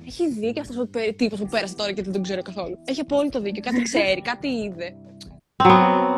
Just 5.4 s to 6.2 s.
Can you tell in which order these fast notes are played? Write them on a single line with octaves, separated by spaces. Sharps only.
C4 F#3 B3